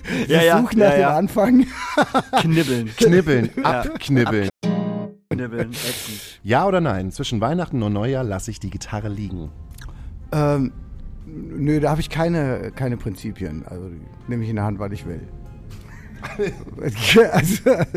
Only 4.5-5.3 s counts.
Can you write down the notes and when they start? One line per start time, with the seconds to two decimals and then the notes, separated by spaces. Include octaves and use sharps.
4.63 A#2 F3 G3 G#3 D4 D#4